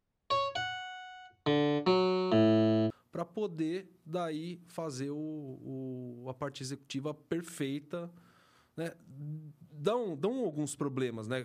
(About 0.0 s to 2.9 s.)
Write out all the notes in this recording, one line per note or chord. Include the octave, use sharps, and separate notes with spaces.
C#5
F#5
D3
F#3
A2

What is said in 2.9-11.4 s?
para poder daí fazer o, o, a parte executiva perfeita. Né? Dão, dão alguns problemas, né?